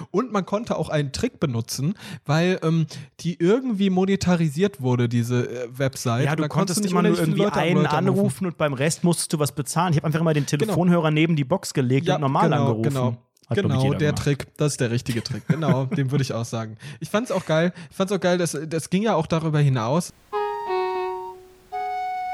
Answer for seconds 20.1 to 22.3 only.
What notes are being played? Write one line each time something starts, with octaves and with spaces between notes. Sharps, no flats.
G#4 A#5 C6
F#4
G#4 F#5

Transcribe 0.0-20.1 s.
Und man konnte auch einen Trick benutzen, weil ähm, die irgendwie monetarisiert wurde, diese äh, Website. Ja, du konntest nicht immer nur irgendwie Leute- einen anrufen. anrufen und beim Rest musstest du was bezahlen. Ich habe einfach immer den Telefonhörer neben die Box gelegt und normal genau, angerufen. Genau, Hat, genau der gemacht. Trick. Das ist der richtige Trick. Genau, den würde ich auch sagen. Ich fand's auch geil. Ich fand's auch geil, dass das ging ja auch darüber hinaus.